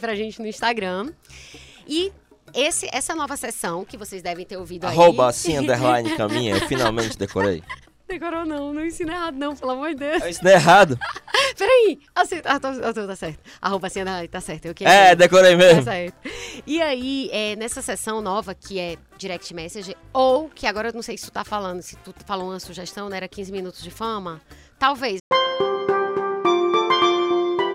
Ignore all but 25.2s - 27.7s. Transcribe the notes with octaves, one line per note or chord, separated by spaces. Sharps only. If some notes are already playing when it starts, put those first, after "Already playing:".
C5 C6
G4
G4
G4
F4 D6
A4 D6
C6
F4 D6
F4
G4 B5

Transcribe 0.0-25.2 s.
pra gente no Instagram. E esse, essa nova sessão que vocês devem ter ouvido aí. Arroba assim, underline caminha, eu finalmente decorei. Decorou não, não ensina errado não, pelo amor de Deus. Eu ensinei errado. Peraí, assim, ah, tô, tô, tá certo. Arroba assim, tá certo. Eu é, decorei mesmo. Tá certo. E aí, é, nessa sessão nova, que é direct message, ou que agora eu não sei se tu tá falando, se tu falou uma sugestão, né, era 15 minutos de fama, Talvez.